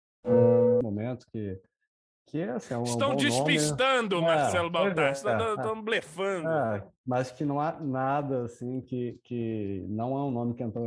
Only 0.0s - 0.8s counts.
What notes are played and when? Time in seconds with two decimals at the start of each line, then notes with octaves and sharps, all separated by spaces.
0.25 A#2 B4